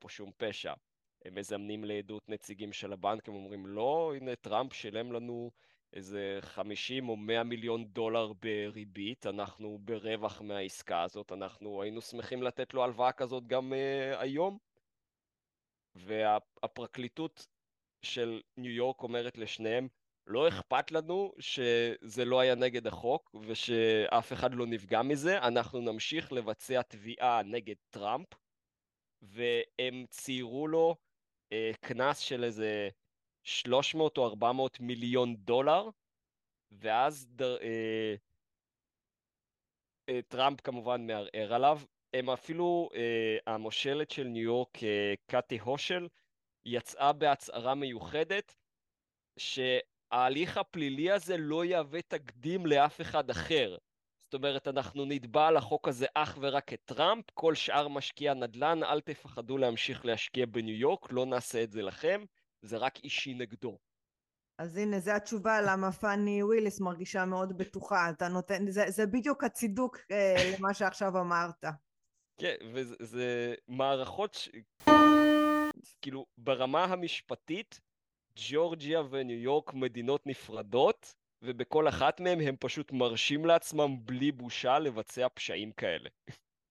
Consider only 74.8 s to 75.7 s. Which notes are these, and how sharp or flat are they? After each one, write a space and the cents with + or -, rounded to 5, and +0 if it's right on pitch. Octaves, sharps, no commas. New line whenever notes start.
D4 +40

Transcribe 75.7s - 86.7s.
כאילו, ברמה המשפטית, ג'ורג'יה וניו יורק מדינות נפרדות, ובכל אחת מהן הם פשוט מרשים לעצמם בלי בושה לבצע פשעים כאלה.